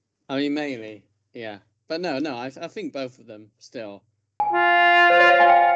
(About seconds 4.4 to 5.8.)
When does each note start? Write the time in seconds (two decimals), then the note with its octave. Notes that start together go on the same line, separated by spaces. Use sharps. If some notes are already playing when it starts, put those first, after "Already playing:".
Already playing: G#5
4.53 F4
5.10 C5
5.20 C#5
5.29 F5
5.40 G#5
5.49 G5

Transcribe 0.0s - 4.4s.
I mean, mainly, yeah. But no, no, I, I think both of them still.